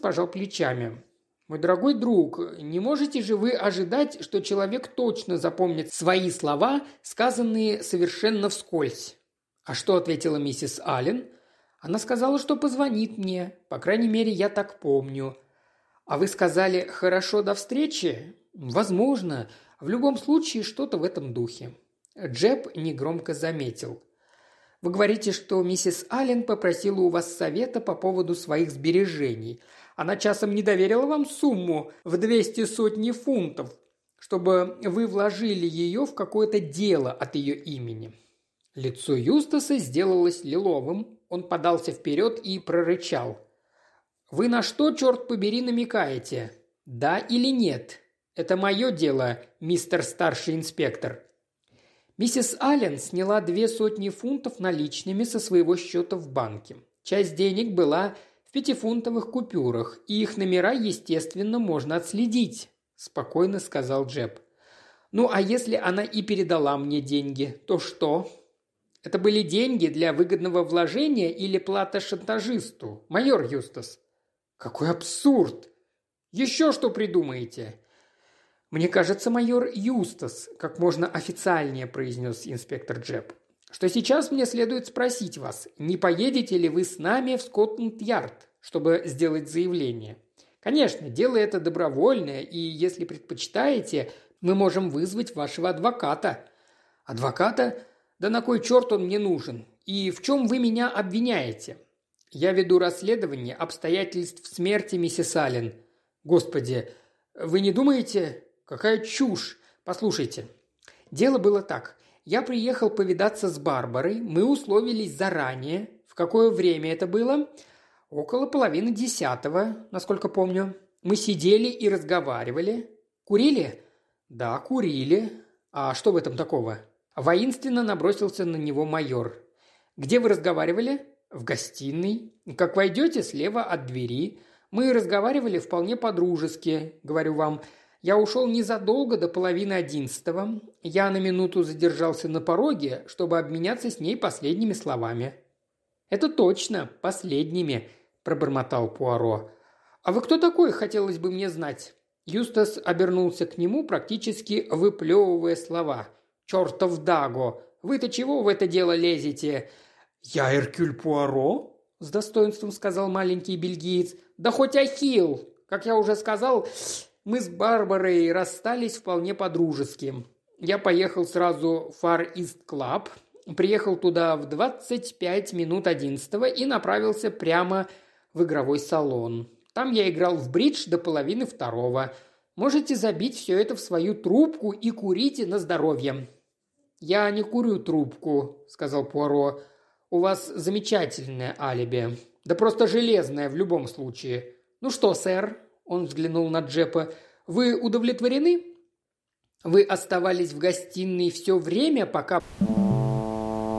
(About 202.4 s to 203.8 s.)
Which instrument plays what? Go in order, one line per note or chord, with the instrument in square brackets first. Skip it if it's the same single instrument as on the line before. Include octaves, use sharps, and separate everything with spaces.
[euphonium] A2 [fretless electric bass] G3
[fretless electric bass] A3
G3
C3